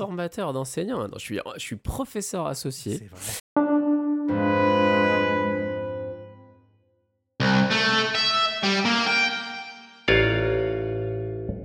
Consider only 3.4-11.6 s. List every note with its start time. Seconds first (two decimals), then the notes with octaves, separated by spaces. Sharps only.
3.57 D4
4.28 F2 G#2 G#3 B4
7.40 C2
7.70 A3
8.15 E5
8.63 G3
8.85 A#3
9.07 G5
10.08 A1 F4 C#5 D5 F5 A#5